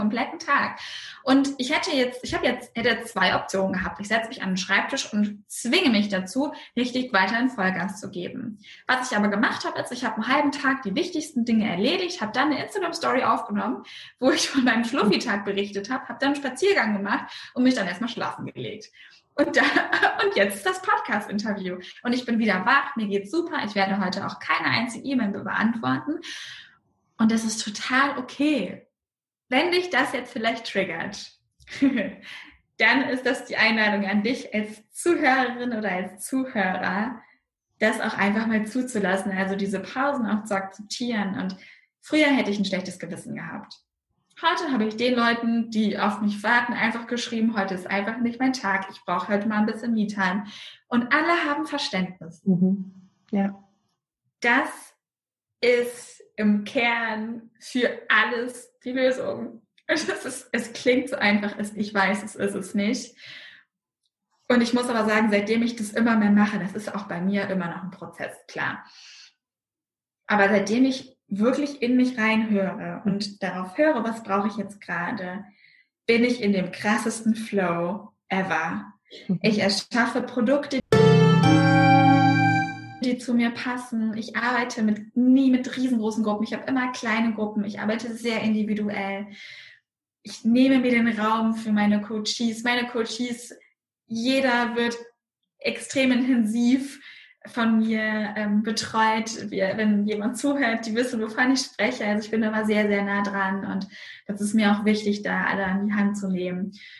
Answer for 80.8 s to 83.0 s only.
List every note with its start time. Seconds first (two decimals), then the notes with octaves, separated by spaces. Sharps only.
80.92 C3 E3 F#3 G3 A#3 A4
81.43 A#2 D#3 E3 C#4 G5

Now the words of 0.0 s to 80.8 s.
kompletten Tag. Und ich hätte jetzt, ich habe jetzt, hätte zwei Optionen gehabt. Ich setze mich an den Schreibtisch und zwinge mich dazu, richtig weiter in Vollgas zu geben. Was ich aber gemacht habe, ist, ich habe einen halben Tag die wichtigsten Dinge erledigt, habe dann eine Instagram-Story aufgenommen, wo ich von meinem Schluffi-Tag berichtet habe, habe dann einen Spaziergang gemacht und mich dann erstmal schlafen gelegt. Und, da, und jetzt das Podcast-Interview. Und ich bin wieder wach, mir geht's super. Ich werde heute auch keine einzige E-Mail beantworten. Und das ist total okay. Wenn dich das jetzt vielleicht triggert, dann ist das die Einladung an dich als Zuhörerin oder als Zuhörer, das auch einfach mal zuzulassen. Also diese Pausen auch zu akzeptieren. Und früher hätte ich ein schlechtes Gewissen gehabt. Heute habe ich den Leuten, die auf mich warten, einfach geschrieben, heute ist einfach nicht mein Tag, ich brauche heute mal ein bisschen Me-Time. Und alle haben Verständnis. Mhm. Ja. Das ist im Kern für alles die Lösung. Das ist, es klingt so einfach, ich weiß, es ist es nicht. Und ich muss aber sagen, seitdem ich das immer mehr mache, das ist auch bei mir immer noch ein Prozess, klar. Aber seitdem ich wirklich in mich reinhöre und darauf höre, was brauche ich jetzt gerade, bin ich in dem krassesten Flow ever. Ich erschaffe Produkte,